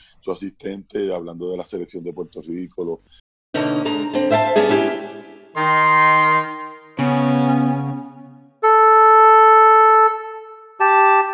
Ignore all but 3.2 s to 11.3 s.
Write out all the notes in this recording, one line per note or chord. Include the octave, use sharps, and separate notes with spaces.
B2 D3 A#3 C#4 D#4
D3 G#3 A#5
D3 C4
C5 E5 F5 G5 A5
G3 B3 C#4 D4 G#4
G#3 C#4 E4 G4
D#3 D#4 C6
C#3 B3 C#4
A4
G4 A5